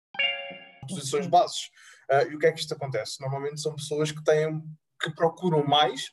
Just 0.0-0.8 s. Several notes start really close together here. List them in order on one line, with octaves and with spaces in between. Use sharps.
G5 C#5 F5